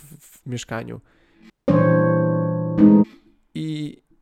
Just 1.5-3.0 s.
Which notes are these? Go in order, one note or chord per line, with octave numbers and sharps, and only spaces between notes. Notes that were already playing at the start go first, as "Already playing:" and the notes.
A#2 E3 G3 D4 C5 C#5
G#3 A3 C4 D#4 B4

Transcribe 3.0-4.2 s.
i